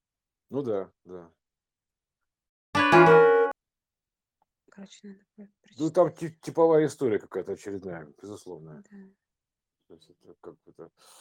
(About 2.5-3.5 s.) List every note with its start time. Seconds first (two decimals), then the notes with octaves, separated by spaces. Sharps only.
2.75 D4 B4 C#5
2.92 E3 C#4 F4
3.06 F#4 A#4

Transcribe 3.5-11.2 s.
Короче, надо про- Ну там прочитать. ти- типовая история какая-то очередная, безусловно. Да. То есть это как это.